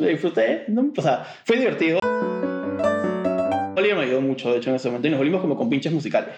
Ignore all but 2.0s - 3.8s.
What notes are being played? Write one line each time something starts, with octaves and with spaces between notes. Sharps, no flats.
A3 B4
F#3
C#4
G2
E5
A3 D5
F#3
C#4 E5
E5
G2
G5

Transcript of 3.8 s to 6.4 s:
Oliver me ayudó mucho, de hecho, en ese momento. Y nos volvimos como con pinches musicales.